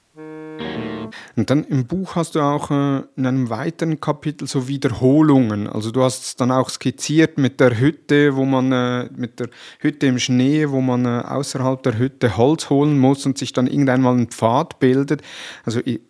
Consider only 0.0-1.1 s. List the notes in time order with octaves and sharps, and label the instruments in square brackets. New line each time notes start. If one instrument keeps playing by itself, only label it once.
[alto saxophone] D#3
[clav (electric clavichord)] D#2 F#3 [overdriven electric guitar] A#3 C#4
[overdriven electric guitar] A#2 [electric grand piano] A3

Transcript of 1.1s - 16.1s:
Und dann im Buch hast du auch äh, in einem weiteren Kapitel so Wiederholungen. Also du hast es dann auch skizziert mit der Hütte, wo man äh, mit der Hütte im Schnee, wo man äh, außerhalb der Hütte Holz holen muss und sich dann irgendwann mal ein Pfad bildet. Also